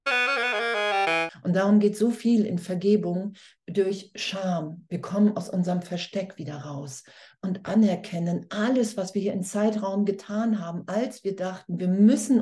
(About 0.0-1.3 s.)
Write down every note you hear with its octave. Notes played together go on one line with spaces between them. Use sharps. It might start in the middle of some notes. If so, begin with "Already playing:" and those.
C#4
B3
C#4
A#3
B3
G#3
A#3
G#3
G3
E3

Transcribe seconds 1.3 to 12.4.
Und darum geht so viel in Vergebung durch Scham. Wir kommen aus unserem Versteck wieder raus und anerkennen alles, was wir hier im Zeitraum getan haben, als wir dachten, wir müssen